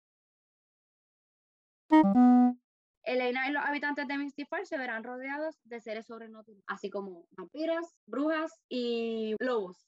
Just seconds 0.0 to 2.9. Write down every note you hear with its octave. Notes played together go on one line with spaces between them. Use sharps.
D#4
G3
B3